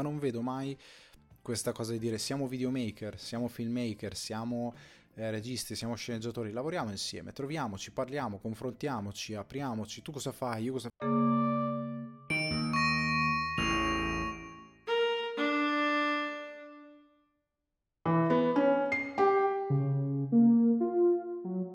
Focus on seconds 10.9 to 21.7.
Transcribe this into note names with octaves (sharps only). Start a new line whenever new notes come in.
C#3 A#3 G#4 D5
D#3 D7
D#2
C#6 A#6
A1 E2 A2 F7
A#4
D4
E3
B3
C#4
C7
G4
C#3
A#3
F4
F#3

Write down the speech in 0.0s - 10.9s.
non vedo mai questa cosa di dire siamo videomaker, siamo filmmaker, siamo eh, registi, siamo sceneggiatori, lavoriamo insieme, troviamoci, parliamo, confrontiamoci, apriamoci, tu cosa fai, io cosa